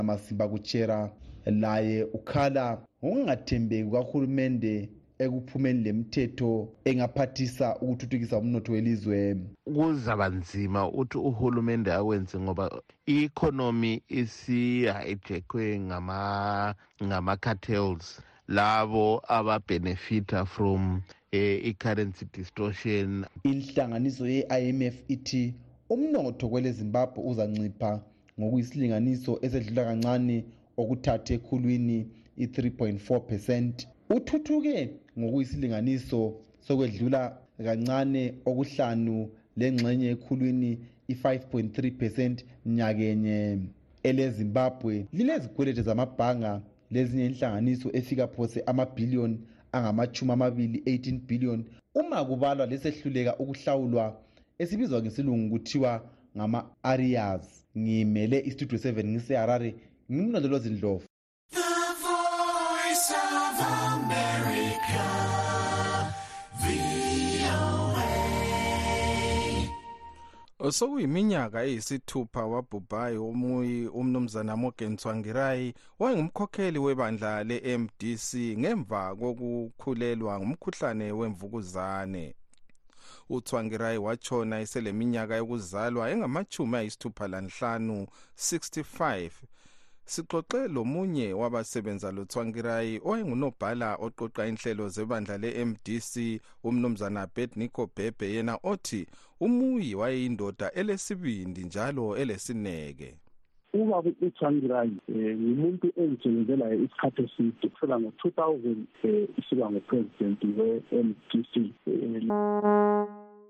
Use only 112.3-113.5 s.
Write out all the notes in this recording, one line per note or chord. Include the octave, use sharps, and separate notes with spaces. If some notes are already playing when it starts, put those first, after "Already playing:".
Already playing: G#3
G#3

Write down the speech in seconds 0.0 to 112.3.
masimba kuchera laye ukhala ngokungathembeki kukahulumende ekuphumeni lemithetho engaphathisa ukuthuthukisa umnotho welizwe. Kuzaba nzima ukuthi uhulumende awenze ngoba i-economy isihijackwe ngama-cartels labo ababenefita from eh, i-currency distortion. Inhlanganiso ye-imf ithi umnotho kwele zimbabwe uzancipha ngokuyisilinganiso esedlula kancane okuthathu ekhulwini i-3.4 percent. Uthuthuke ngokuyisilinganiso sokwedlula kancane okuhlanu lengxenye ekhulwini i-5.3 percent nyakenye elezimbabwe. Lilezikwelete zamabhanga lezinye inhlanganiso efika phose amabhiliyoni angamachumi amabili 18 billion. Uma kubalwa lesehluleka ukuhlawulwa esibizwa ngesilungu kuthiwa ngama-arias ngimele istudio 7 ngiseharare ngimlondolozi ndlovu Sokuyiminyaka eyisithupha wabhubhayo umuyi umnumzana Morgan Tsvangirai wayengumkhokheli webandla le-MDC ngemva kokukhulelwa ngumkhuhlane wemvukuzane. uTsvangirai watshona eseleminyaka yokuzalwa engamachumi ayisithupha lanhlanu 65 sixoxe lomunye wabasebenza loTsvangirai oyengunobhala oqoqa inhlelo zebandla le-MDC umnumzana Bednico Bebe yena othi umuyi wayeyindoda elesibindi njalo elesineke. Ubaba uTsvangirai um ngumuntu engitshengezelayo isikhathi eside kusela ngo-two thousand um isiba ngu-president we-MDC um